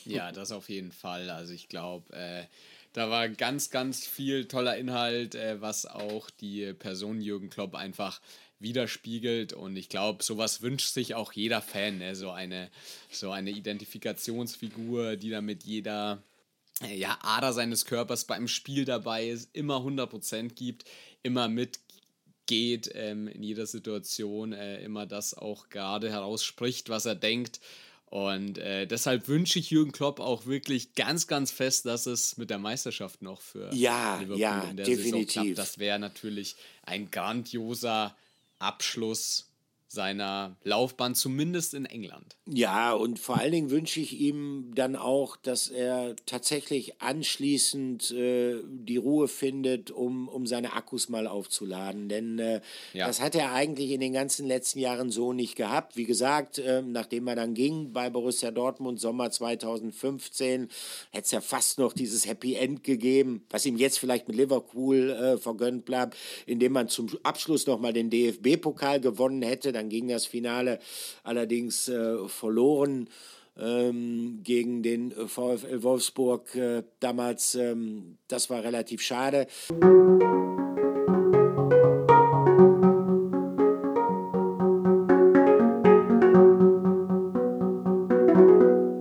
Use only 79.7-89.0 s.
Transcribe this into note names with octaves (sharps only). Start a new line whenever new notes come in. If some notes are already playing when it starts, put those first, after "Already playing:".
Already playing: E3
F#3 F#4
F#3
A#4
C#4
C#4
G#4
C#4
G#4
F#3
F#4
C#3 G#4
C#3
B4
C#3
C#3 A#4
C#3
F#4
F#3
F#3
F#3
C#4
C#4 G#4
C#4
A#4
F#3
F#3 A#4
F#3
F#3
C#4 F#4
C#4
G#4
A#3
F#3 G#4
A#3
F#4
F#3
F#3
F#3
F#3
B3
F#3
F#3
B3 F#4
E4
F#3 F#4
G#4
B3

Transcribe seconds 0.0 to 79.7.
Ja, das auf jeden Fall. Also ich glaube, äh, da war ganz, ganz viel toller Inhalt, äh, was auch die Person Jürgen Klopp einfach widerspiegelt. Und ich glaube, sowas wünscht sich auch jeder Fan, ne? so, eine, so eine Identifikationsfigur, die damit jeder äh, ja, Ader seines Körpers beim Spiel dabei ist, immer 100% gibt, immer mitgeht ähm, in jeder Situation, äh, immer das auch gerade herausspricht, was er denkt. Und äh, deshalb wünsche ich Jürgen Klopp auch wirklich ganz, ganz fest, dass es mit der Meisterschaft noch für ja, Liverpool ja, in der definitiv. Saison klappt. Das wäre natürlich ein grandioser Abschluss seiner Laufbahn, zumindest in England. Ja, und vor allen Dingen wünsche ich ihm dann auch, dass er tatsächlich anschließend äh, die Ruhe findet, um, um seine Akkus mal aufzuladen. Denn äh, ja. das hat er eigentlich in den ganzen letzten Jahren so nicht gehabt. Wie gesagt, äh, nachdem er dann ging bei Borussia Dortmund Sommer 2015, hätte es ja fast noch dieses Happy End gegeben, was ihm jetzt vielleicht mit Liverpool äh, vergönnt bleibt, indem man zum Abschluss nochmal den DFB-Pokal gewonnen hätte dann ging das Finale allerdings äh, verloren ähm, gegen den VfL Wolfsburg äh, damals. Ähm, das war relativ schade.